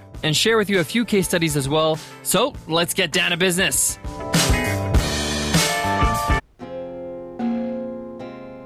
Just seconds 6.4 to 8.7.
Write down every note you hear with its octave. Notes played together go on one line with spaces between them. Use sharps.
F2 C3 F3 C4 G#4
F2 C3 F3 A#3 C4 G#4
C3 G#3 C4 F4